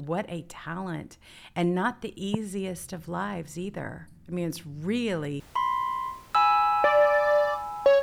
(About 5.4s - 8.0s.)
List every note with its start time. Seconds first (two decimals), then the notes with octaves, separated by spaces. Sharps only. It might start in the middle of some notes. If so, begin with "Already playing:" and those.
5.55 B5 C6
6.35 G#5 B5 E6
6.84 D5
7.86 C#5